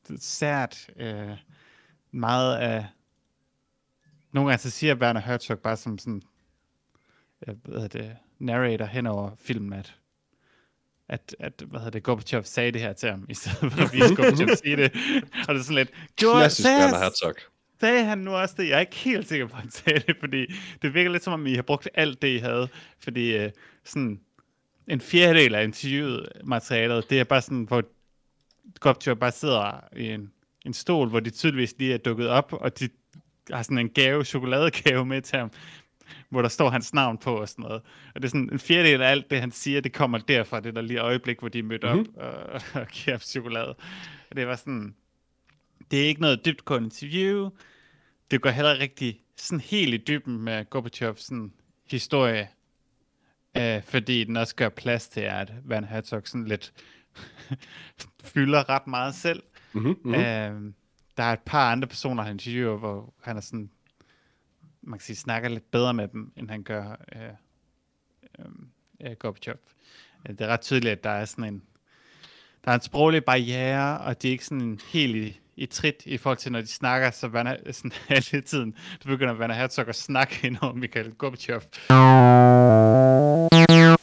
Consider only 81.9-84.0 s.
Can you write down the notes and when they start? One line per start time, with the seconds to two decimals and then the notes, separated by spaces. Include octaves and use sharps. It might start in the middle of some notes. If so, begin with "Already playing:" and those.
Already playing: C3
82.20 B2
82.69 A2
82.94 C3
83.19 D3
83.35 E3
83.52 E3
83.69 E3